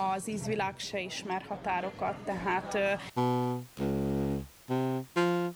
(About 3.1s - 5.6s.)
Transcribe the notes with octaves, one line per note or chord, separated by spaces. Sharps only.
B2
C#2
C3
F3